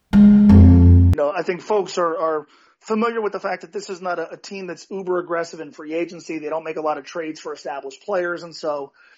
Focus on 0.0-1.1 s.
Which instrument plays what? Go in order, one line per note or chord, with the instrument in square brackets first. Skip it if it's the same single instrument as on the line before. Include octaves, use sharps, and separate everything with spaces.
[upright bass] G#3
F2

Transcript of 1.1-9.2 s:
know, I think folks are, are familiar with the fact that this is not a, a team that's uber aggressive in free agency. They don't make a lot of trades for established players, and so